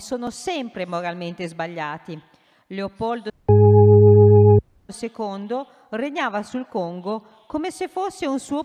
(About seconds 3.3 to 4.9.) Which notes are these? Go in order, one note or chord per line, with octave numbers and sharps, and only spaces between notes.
G#2 G#4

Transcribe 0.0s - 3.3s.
sono sempre moralmente sbagliati. Leopoldo